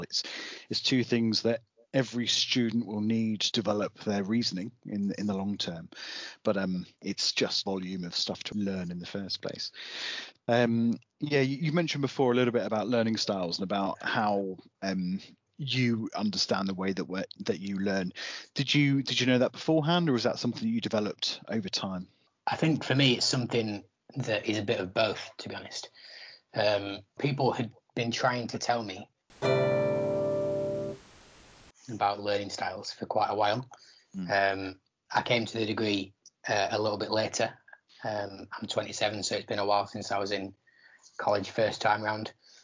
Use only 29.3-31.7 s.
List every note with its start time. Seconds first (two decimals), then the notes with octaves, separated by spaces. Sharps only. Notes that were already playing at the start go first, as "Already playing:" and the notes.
29.42 D2 A2 C3 G3 D5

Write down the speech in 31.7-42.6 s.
about learning styles for quite a while. Mm. Um, I came to the degree uh, a little bit later. Um, I'm 27, so it's been a while since I was in college first time round.